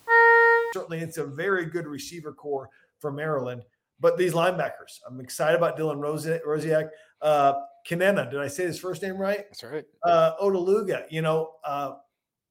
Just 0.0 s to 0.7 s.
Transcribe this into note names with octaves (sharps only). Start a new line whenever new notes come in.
A#4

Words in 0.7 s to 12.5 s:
Certainly, it's a very good receiver core for Maryland. But these linebackers, I'm excited about Dylan Rosiak. Uh, Kenenna, did I say his first name right? That's right. Uh, Odeluga, you know, uh,